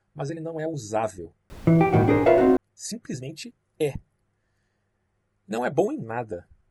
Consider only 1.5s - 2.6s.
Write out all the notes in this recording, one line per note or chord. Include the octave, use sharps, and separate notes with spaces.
E3
G4
B1 E2 A2 D#3 F#4
D4 G#4 A#4 C5
F4 A#4 B4 C#5 E5 F5
C4 D#4 F#4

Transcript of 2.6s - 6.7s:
Simplesmente é. Não é bom em nada.